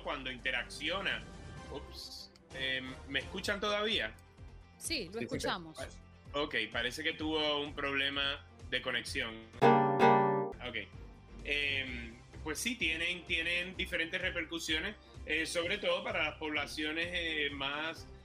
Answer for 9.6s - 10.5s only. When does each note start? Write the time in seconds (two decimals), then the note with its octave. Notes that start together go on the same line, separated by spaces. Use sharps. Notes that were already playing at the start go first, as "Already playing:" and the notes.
9.62 C#3 G3 A#3 D4
10.00 C#3 G3 A#3 D4